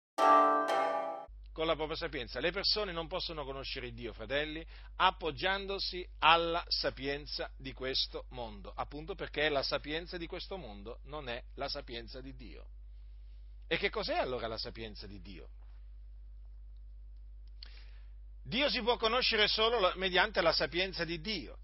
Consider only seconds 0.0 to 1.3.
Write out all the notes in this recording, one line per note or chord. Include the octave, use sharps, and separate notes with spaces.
D3 A#3 E4 G4
C#3 E3 G3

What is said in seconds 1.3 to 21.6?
con la propria sapienza. Le persone non possono conoscere Dio, fratelli, appoggiandosi alla sapienza di questo mondo, appunto perché la sapienza di questo mondo non è la sapienza di Dio. E che cos'è allora la sapienza di Dio? Dio si può conoscere solo mediante la sapienza di Dio.